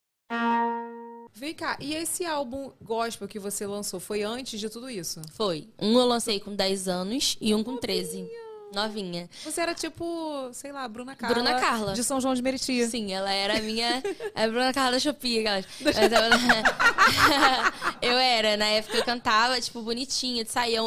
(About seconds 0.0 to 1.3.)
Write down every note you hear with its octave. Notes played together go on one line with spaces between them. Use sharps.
A#3